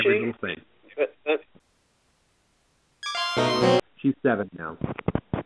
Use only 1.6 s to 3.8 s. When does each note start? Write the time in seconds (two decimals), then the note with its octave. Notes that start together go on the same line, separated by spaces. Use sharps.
3.03 D6 G#6
3.15 F5 C6
3.37 B2 A3 D#4
3.49 C6
3.61 B2 F#3 C4